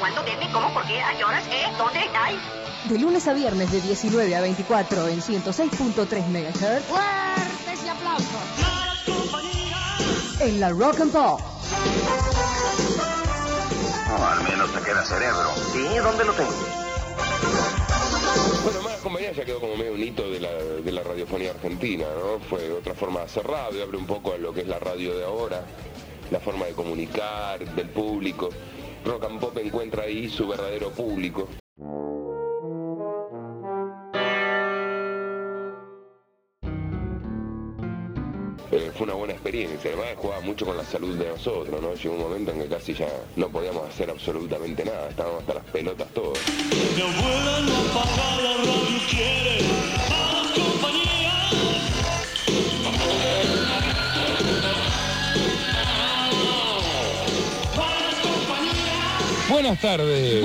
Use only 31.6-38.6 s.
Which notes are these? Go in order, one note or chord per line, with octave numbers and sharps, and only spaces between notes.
D2
A#4
E3
G#3
A#2
G3
B2 G3
B1 F#2 D#3
G1 C2 A2 F#3
D1 A2
A2 F3
B1 D3 B3
D2 G3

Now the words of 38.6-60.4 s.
Eh, fue una buena experiencia. Además jugaba mucho con la salud de nosotros, ¿no? Llegó un momento en que casi ya no podíamos hacer absolutamente nada. Estábamos hasta las pelotas todos. Compañía. Buenas tardes.